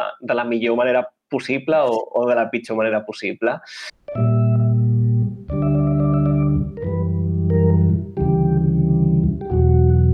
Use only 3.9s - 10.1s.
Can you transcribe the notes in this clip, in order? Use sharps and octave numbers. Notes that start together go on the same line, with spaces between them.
D5
A#2 G3 E5
D2 D3 G3 D5
E5
D5
E5
D5
E5
D5
A#4
F#2 E3 G3 B4
A#4
D2 C#3 E3 G3 G4
G4
E2 B2 F#3 F#4